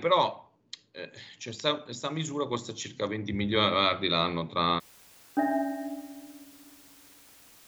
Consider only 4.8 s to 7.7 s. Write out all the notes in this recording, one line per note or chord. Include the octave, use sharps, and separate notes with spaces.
C#4 D4 D5 E5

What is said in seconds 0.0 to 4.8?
però eh, cioè sta, sta, misura costa circa 20 miliardi l'anno tra,